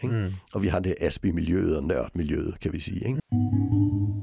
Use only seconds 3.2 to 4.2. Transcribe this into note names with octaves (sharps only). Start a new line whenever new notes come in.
G#2 B3
G#2 C#4
G#2 D4
G#2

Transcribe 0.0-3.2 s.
Ikke? Mm. Og vi har det Aspi-miljøet og nørdmiljøet, kan vi sige. Ikke?